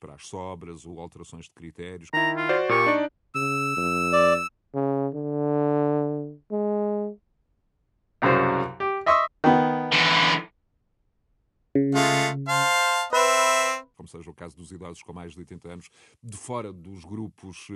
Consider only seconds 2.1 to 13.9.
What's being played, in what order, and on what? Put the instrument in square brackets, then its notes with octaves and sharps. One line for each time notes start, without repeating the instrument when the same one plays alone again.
[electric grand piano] D#3 E4 [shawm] A#5
[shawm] F4
[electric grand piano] F#4 C5 D5
[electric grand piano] A#2 A#3 G4 [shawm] C#6
[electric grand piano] D4 D#4 D5
[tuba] C#3 [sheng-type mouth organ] E6
[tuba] F2
[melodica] D5
[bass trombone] C#3
D3
G#3
[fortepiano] C2 F#2 C#3 F#3 C5
G4
D#5 E5 C6 C#6 D#6 E6
D#3 B3
[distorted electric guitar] D3 E3
[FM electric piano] C#3
[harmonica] G#3 A3 F4
C5 F5 A5
[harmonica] C4 E5 [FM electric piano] B4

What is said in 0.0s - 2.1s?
para as sobras ou alterações de critérios,